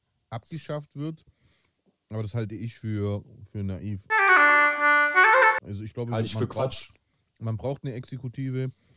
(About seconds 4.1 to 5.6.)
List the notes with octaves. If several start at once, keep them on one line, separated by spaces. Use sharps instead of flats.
A4
G4
F#4
D4
D4
F#4
A4
C5
A4